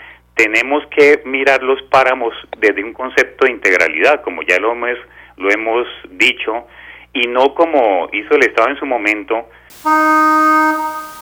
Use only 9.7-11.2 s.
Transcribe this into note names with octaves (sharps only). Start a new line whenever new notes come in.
D#4